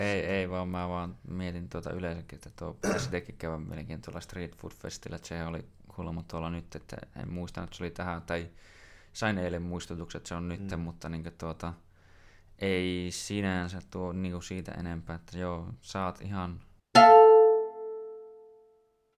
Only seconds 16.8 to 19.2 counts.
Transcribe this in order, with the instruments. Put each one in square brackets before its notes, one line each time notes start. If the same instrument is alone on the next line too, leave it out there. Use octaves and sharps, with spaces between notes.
[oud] A4 E5 F5